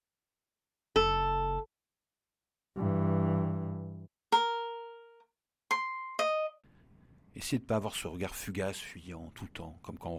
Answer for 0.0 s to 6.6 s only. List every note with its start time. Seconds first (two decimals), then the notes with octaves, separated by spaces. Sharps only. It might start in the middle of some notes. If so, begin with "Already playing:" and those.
0.96 F#1 A4
2.76 G2 E3
4.32 A#4
5.71 C6
6.19 D#5